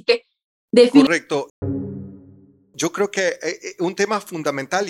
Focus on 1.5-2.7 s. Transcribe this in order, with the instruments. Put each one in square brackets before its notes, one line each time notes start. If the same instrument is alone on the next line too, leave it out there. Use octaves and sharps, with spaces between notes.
[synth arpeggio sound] G2 C#3